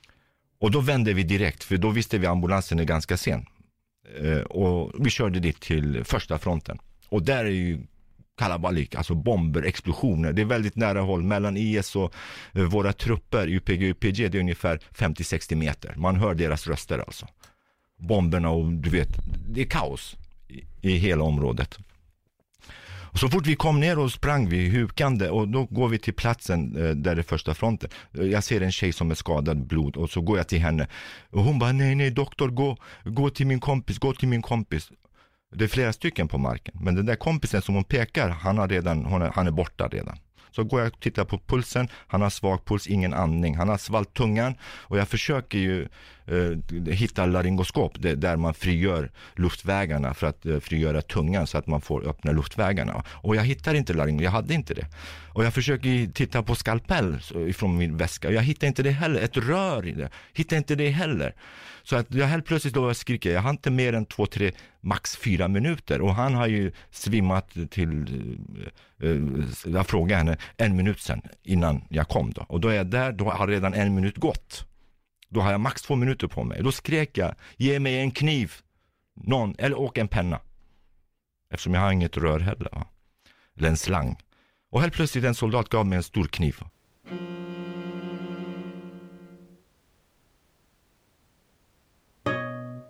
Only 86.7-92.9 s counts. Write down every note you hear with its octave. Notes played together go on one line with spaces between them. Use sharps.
F#2 F3
B2 C#5 D#5